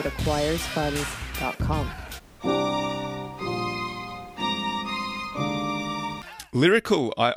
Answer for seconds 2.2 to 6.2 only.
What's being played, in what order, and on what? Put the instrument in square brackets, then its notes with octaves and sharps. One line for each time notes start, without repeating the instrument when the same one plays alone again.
[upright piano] C2 C3 G3 D4 G4 [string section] A#5 D6
[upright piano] A#1 A#2 G3 [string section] C6 D#6
[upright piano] G2 F3 G#3 C4 [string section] A#5 D6
[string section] C6 D#6
[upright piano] D#2 D3 G#3 D4 [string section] A#5 D6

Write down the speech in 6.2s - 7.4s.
Lyrical, I,